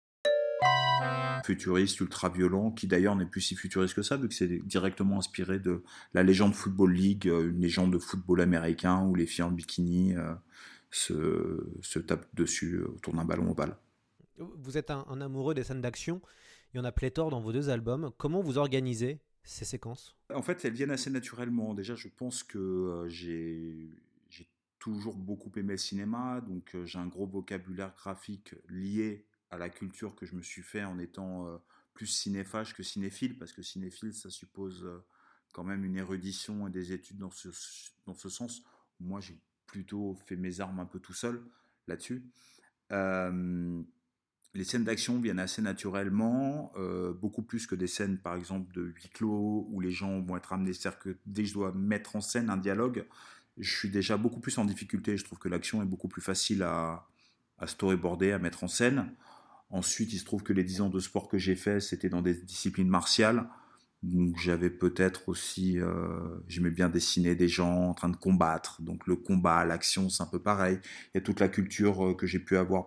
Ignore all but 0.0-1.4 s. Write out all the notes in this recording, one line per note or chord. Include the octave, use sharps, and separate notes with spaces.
A#4 C#5 D5
C3 E5 F#5 B5 C6 G6
B3 C4